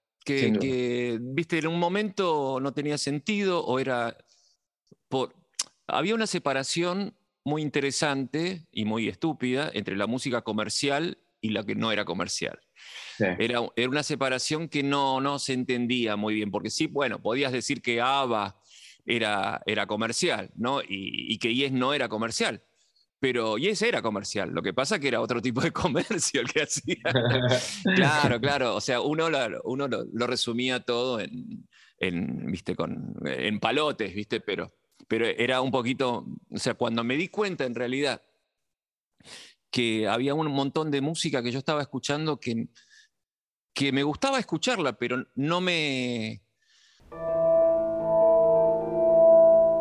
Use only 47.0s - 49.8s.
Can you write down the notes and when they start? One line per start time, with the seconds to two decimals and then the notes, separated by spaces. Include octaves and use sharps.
47.12 E3 D5
47.28 C5
47.34 E3
47.45 D5
47.55 A2
47.61 C5
47.77 A2
47.99 E3 A4
48.21 E3 A#4
48.43 A2 A4
48.55 G4
48.65 A2 F4
48.81 G4
48.86 E3
49.08 E3
49.30 A2
49.53 A2